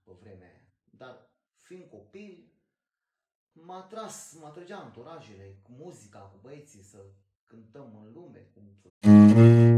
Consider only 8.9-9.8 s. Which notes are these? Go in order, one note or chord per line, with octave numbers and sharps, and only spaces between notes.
G#2
A#2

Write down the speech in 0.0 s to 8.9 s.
pe vremea aia. Dar fiind copil, m-a tras, mă trăgea în orajele, cu muzica, cu băieții, să cântăm în lume, cum să